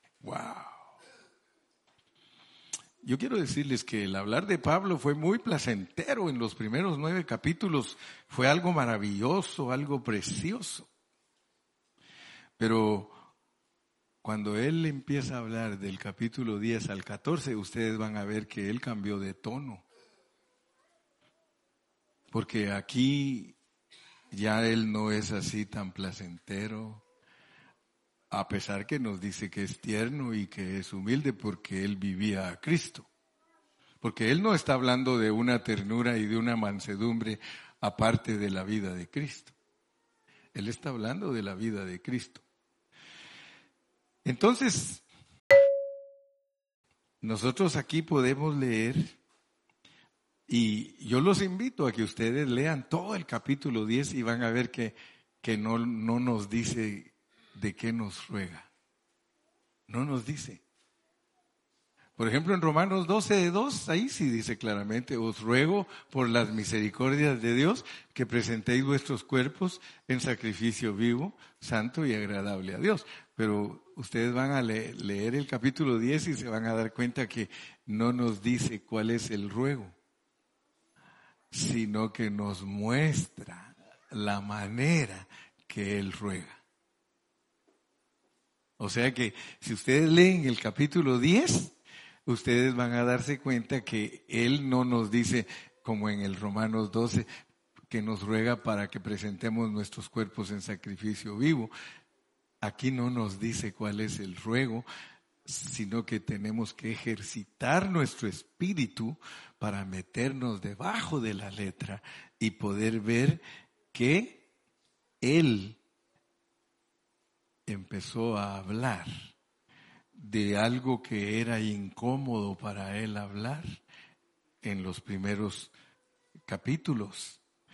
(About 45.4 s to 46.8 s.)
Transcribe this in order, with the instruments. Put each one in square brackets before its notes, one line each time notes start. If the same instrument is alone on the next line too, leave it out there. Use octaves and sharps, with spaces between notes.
[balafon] C#5